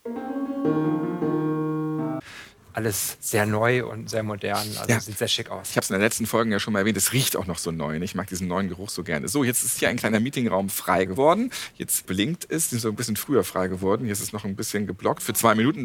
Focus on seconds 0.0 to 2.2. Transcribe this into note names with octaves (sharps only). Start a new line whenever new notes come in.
A#3
C4
C#4
C#4
D#3
F3
F3
D#3
C3